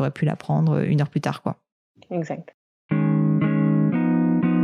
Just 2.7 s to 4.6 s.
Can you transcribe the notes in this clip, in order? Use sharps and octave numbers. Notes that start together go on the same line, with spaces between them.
D#3 G#3 C#4
D#3 G#3 C#4
F3 B3 D#4
F3 B3 D#4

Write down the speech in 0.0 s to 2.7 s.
aurais pu la prendre une heure plus tard, quoi. Exact.